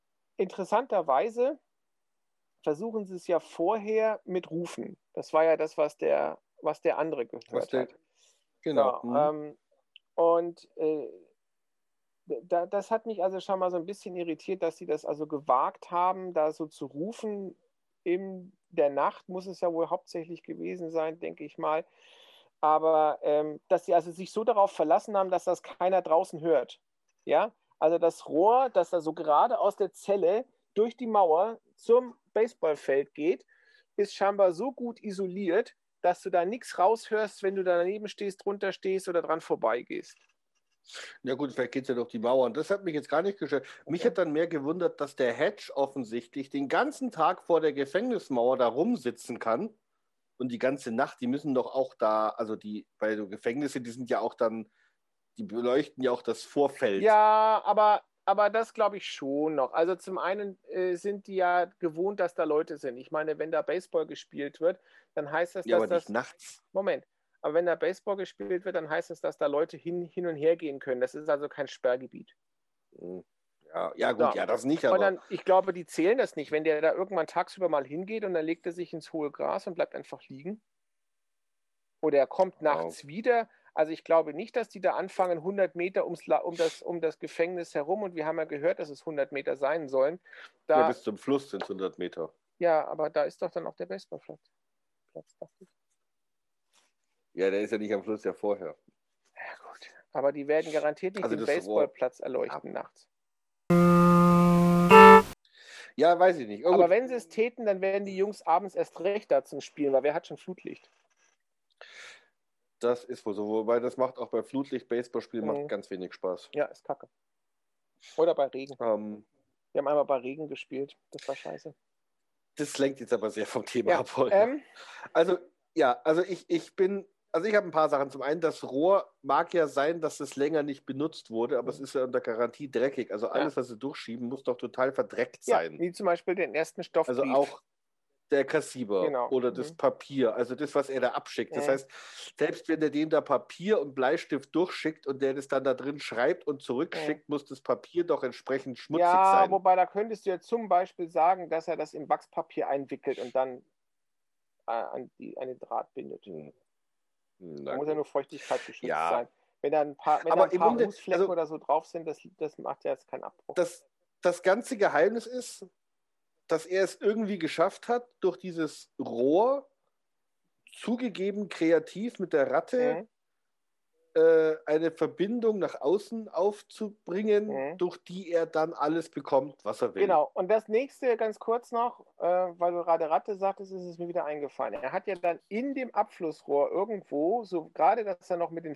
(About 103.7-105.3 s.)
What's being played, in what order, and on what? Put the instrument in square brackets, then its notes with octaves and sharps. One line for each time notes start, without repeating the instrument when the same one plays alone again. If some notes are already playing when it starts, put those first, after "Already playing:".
Already playing: [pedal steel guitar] F3
[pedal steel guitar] G3 [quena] A4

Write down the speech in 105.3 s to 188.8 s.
Ja, weiß ich nicht. Oh, Aber gut. wenn sie es täten, dann wären die Jungs abends erst recht da zum Spielen, weil wer hat schon Flutlicht? Das ist wohl so. Wobei das macht auch bei Flutlicht Baseballspielen Mhm. macht ganz wenig Spaß. Ja, ist kacke. Oder bei Regen. Ähm, Wir haben einmal bei Regen gespielt. Das war scheiße. das lenkt jetzt aber sehr vom Thema Ja, ab heute. ähm, Also, ja, also ich, ich bin, also ich habe ein paar Sachen. Zum einen, das Rohr mag ja sein, dass es länger nicht benutzt wurde, aber es ist ja unter Garantie dreckig. Also alles, was sie durchschieben, muss doch total verdreckt ja, sein. wie zum Beispiel den ersten Stoffbrief. Also auch, der Kassiber Genau. oder das Mhm. Papier, also das, was er da abschickt. Das Mhm. heißt, selbst wenn er dem da Papier und Bleistift durchschickt und der das dann da drin schreibt und zurückschickt, muss das Papier doch entsprechend schmutzig ja, sein. wobei da könntest du ja zum Beispiel sagen, dass er das in Wachspapier einwickelt und dann äh, an, die, an den Draht bindet. Da muss ja nur Feuchtigkeitsgeschützt Ja. sein. Wenn da ein paar, wenn Aber da ein paar Grunde- also- oder so drauf sind, das, das macht ja jetzt keinen Abbruch. das, das ganze Geheimnis ist, dass er es irgendwie geschafft hat, durch dieses Rohr, zugegeben kreativ mit der Ratte, Mhm. äh, eine Verbindung nach außen aufzubringen, Mhm. durch die er dann alles bekommt, was er will. Genau. Und das nächste, ganz kurz noch, äh, weil du gerade Ratte sagtest, ist es mir wieder eingefallen. Er hat ja dann in dem Abflussrohr irgendwo, so gerade, dass er noch mit den